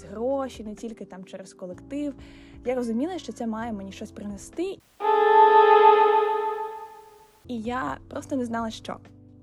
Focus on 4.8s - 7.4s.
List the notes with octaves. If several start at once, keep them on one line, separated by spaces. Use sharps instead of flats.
G#4 A4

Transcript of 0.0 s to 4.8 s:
гроші, не тільки там через колектив. Я розуміла, що це має мені щось принести,